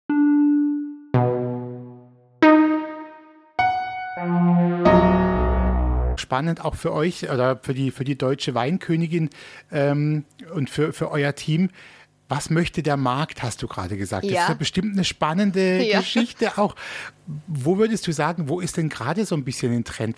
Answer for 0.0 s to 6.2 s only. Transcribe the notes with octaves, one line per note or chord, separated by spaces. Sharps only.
D4
B2
D#4
F#5
F3
D1 F#3 D#5
B1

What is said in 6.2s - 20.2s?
spannend, auch für euch oder für die, für die deutsche Weinkönigin ähm, und für, für euer Team. Was möchte der Markt, hast du gerade gesagt? Das Ja. ist ja bestimmt eine spannende Ja. Geschichte auch. Wo würdest du sagen, wo ist denn gerade so ein bisschen ein Trend?